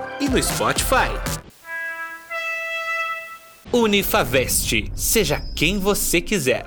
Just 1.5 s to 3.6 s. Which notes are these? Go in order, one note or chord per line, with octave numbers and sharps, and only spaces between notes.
E4
E5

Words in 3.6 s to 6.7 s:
Unifavest. Seja quem você quiser.